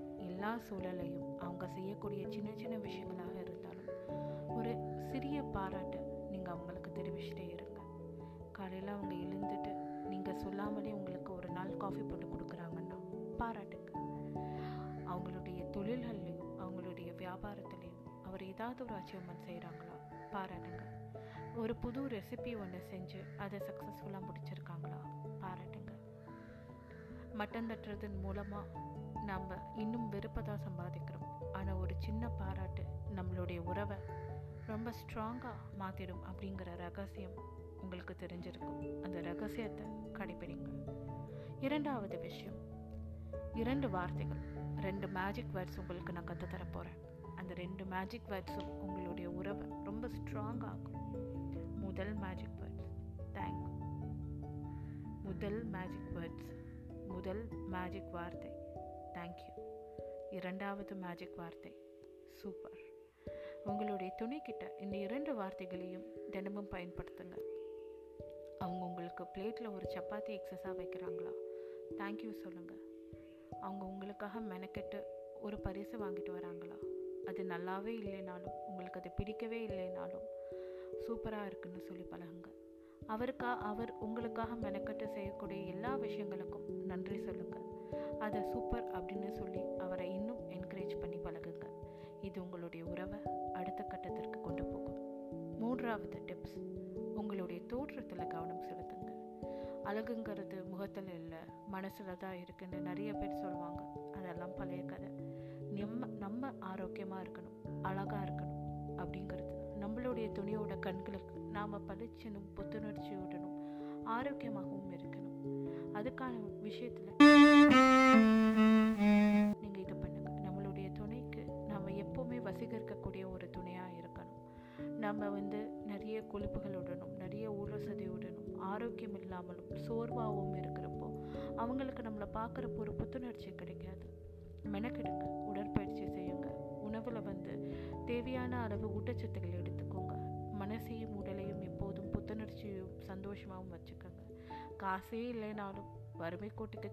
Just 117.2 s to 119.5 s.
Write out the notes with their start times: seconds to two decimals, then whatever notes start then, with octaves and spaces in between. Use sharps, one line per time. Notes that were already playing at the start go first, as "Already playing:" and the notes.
Already playing: D4
117.71 C4
118.13 A3
118.56 A3
118.98 G#3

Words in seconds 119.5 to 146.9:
நீங்கள் இது பண்ணுங்கள் நம்மளுடைய துணைக்கு நாம் எப்போவுமே வசீகரிக்கக்கூடிய ஒரு துணையாக இருக்கணும். நம்ம வந்து நிறைய கொழுப்புகளுடனும் நிறைய ஊழசதியுடனும் ஆரோக்கியம் இல்லாமலும் சோர்வாகவும் இருக்கிறப்போ அவங்களுக்கு நம்மளை பார்க்குறப்போ ஒரு புத்துணர்ச்சி கிடைக்காது. மெனக்கெடுங்க. உடற்பயிற்சி செய்யுங்க. உணவில் வந்து தேவையான அளவு ஊட்டச்சத்துக்கள் எடுத்து மனசையும் உடலையும் எப்போதும் புத்துணர்ச்சியும் சந்தோஷமாகவும் வச்சுக்கோங்க. காசே இல்லைனாலும் வறுமை கோட்டுக்கு